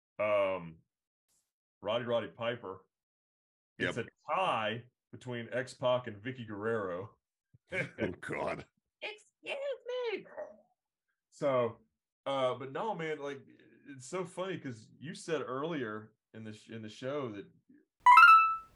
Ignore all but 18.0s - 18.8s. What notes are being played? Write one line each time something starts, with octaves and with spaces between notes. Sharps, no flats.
B5
C6
E6
F6
E6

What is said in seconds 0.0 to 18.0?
Um, Roddy Roddy Piper. It's Yep. a tie between X Pac and Vickie Guerrero. Oh God. Excuse me. So, uh, but no, man, like it's so funny because you said earlier in the sh- in the show that